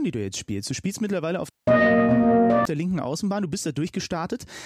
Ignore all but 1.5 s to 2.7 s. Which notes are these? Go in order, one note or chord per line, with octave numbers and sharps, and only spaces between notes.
B2 F#3 A#3 D#5
B2 F#3 A#3
D5